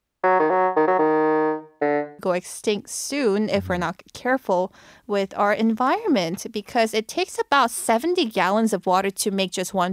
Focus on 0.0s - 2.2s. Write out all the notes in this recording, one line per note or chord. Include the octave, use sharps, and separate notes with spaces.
F#3
D#3
F#3
D#3
F#3
D#3
D3